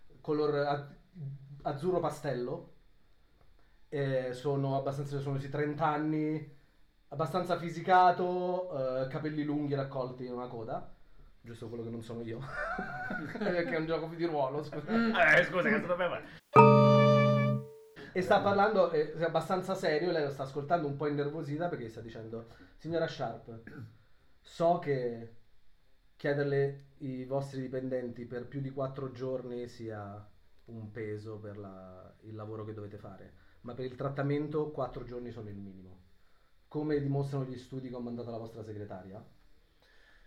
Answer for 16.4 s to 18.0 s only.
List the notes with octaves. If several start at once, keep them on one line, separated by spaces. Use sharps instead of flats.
C3 G#3 A4 D5 A#5